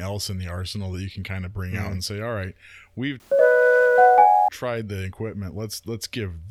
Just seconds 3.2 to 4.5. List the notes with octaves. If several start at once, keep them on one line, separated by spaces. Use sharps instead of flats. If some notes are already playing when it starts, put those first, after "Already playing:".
C#5
B4 D#5
F#5
G#5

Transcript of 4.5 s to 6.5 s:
tried the equipment. Let's let's give